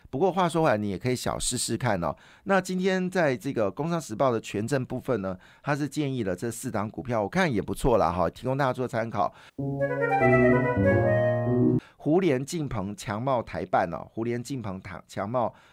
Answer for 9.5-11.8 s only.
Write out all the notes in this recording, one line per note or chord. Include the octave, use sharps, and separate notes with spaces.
C#3
C#5
B4
A#4
G5
B2 E5
E5
B2
D#5
C#3 B4
B4
G2
C#5
A#2
D#5
B2
D#3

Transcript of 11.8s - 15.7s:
胡联、晋鹏、强茂、台办哦，胡联、晋鹏、强强茂。